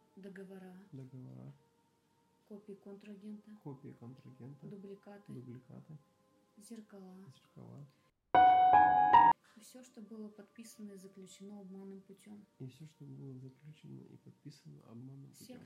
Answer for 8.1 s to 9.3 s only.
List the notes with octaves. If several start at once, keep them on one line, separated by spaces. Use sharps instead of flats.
F#5
G#5
A#5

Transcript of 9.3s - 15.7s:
И все, что было подписано и заключено обманным путем. и все, что было заключено и подписано обманным Все путем.